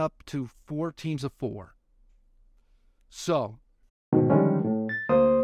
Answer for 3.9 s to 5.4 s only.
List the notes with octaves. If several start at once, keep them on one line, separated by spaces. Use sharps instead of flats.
D2 G#2 B2 D#3
D3 D#3 F3 G3 G#3 C#4
A2
A6
D2 A#3 C5 C6 D#6